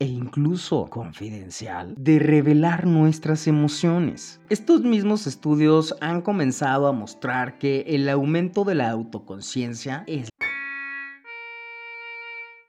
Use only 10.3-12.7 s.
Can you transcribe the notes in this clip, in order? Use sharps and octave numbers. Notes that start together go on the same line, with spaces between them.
C#4 A6 C#7
A#4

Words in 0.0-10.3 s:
e incluso confidencial de revelar nuestras emociones. Estos mismos estudios han comenzado a mostrar que el aumento de la autoconciencia es